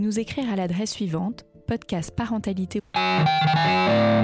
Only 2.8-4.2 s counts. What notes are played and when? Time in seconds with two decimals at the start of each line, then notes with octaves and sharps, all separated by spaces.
2.96 F#3 G#5
3.18 D#3
3.26 G5
3.41 D#3
3.47 G5
3.56 G#5
3.64 F#3
3.87 A2 D5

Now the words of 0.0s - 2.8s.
nous écrire à l'adresse suivante podcast parentalité